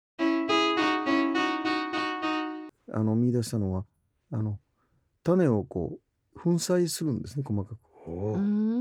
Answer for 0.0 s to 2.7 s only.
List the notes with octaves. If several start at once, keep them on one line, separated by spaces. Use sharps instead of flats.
C#4 E4
E4 G#4
D#4 F#4
C#4 E4
D#4 F#4
D#4 F#4
D#4 F#4
D#4 F#4